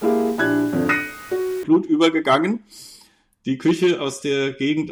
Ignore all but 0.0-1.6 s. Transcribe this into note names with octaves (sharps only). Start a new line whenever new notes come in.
G#3 A#3 E4 G4 G#4 F5
A#1 D4 E4 G4 F#6 G#6
G#1 F2 D3
D#6 F#6 A#6 C7 C#7 D#7
F#4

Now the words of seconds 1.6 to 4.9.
Blut übergegangen. Die Küche aus der Gegend,